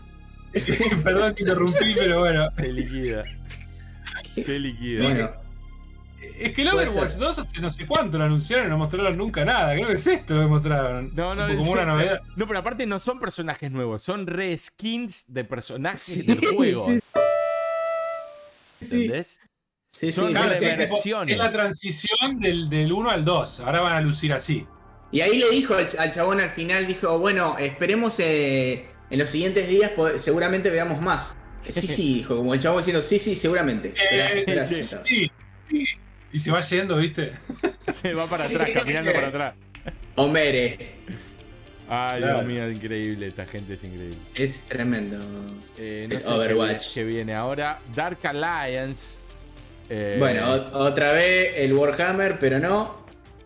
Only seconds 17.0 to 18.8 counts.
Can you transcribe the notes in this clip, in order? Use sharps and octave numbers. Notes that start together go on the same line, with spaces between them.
D5 E5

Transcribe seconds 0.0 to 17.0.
Perdón que interrumpí, pero bueno. Te liquida. Te liquida. Bueno, Es que el Overwatch ser. 2 hace no sé cuánto lo anunciaron y no mostraron nunca nada. Creo que es esto lo que mostraron. No, no, como es- una novedad. No, pero aparte no son personajes nuevos, son reskins de personajes Sí, del juego, sí,